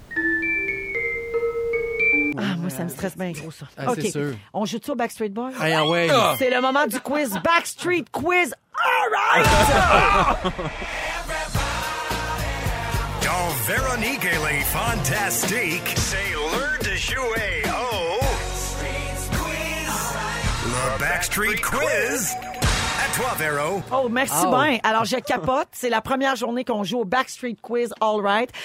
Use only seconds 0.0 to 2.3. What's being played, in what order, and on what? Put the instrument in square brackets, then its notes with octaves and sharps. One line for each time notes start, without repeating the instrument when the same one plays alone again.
[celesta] A#6
E4 A6
D7
G4
C#7
A#4 C7
A#4
A4 C#7
D7
D4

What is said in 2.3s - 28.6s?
Ah, hein. moi, ça me stresse bien gros, ça. Ah, c'est OK. sûr. On joue ça au Backstreet Boys? Ah ouais. C'est le moment du quiz Backstreet Quiz. All right! Dans Véronique et les Fantastiques, c'est l'heure de jouer au le Backstreet Quiz. À toi, Véro. Oh, merci Oh. bien. Alors, je capote. C'est la première journée qu'on joue au Backstreet Quiz All Right.